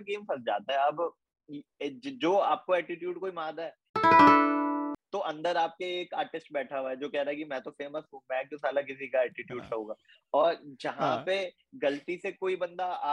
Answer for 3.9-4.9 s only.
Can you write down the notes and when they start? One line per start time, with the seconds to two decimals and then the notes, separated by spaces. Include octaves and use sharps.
3.96 A4
4.03 E4
4.11 B4
4.19 D4
4.27 A4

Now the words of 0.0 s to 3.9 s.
गेम फंस जाता है अब जो आपको एटीट्यूड कोई मारता है